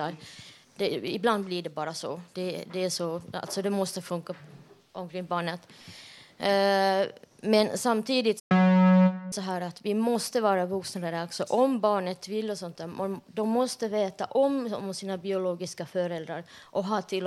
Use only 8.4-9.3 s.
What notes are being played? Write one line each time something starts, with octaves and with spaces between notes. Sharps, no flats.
F#3